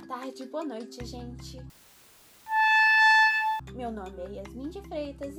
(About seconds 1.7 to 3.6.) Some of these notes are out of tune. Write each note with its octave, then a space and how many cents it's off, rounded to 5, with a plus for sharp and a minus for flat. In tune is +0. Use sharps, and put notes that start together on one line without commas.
A5 -10